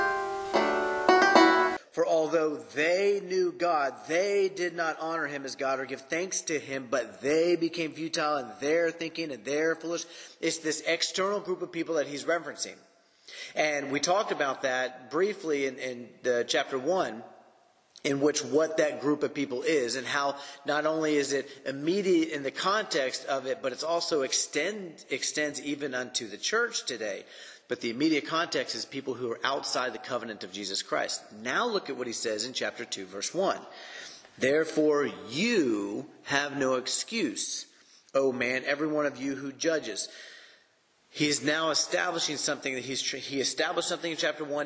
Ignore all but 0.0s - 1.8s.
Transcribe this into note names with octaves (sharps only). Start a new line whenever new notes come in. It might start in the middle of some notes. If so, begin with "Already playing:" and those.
Already playing: G#3 F4 G4
F#3 A3 D4
F#4
G4
E4 F#4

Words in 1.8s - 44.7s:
For although they knew God, they did not honor him as God or give thanks to him, but they became futile in their thinking and their foolish. It's this external group of people that he's referencing. And we talked about that briefly in, in the chapter 1, in which what that group of people is and how not only is it immediate in the context of it, but it's also extend, extends even unto the church today. But the immediate context is people who are outside the covenant of Jesus Christ. Now look at what he says in chapter 2, verse 1. Therefore you have no excuse, O man, every one of you who judges. He's now establishing something that he's, he established something in chapter 1.